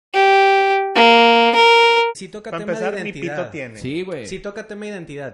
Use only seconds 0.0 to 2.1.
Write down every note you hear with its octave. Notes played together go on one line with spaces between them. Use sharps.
G4
A#3
A#4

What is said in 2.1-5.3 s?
Sí toca tema empezar, de ni identidad. pito tiene. Sí, güey. Sí toca tema de identidad.